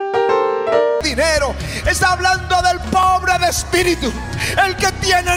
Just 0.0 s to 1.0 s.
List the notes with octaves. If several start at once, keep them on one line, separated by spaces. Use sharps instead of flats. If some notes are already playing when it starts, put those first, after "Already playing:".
Already playing: G4
G4 A#4
A4 C5
E5
A#4 D5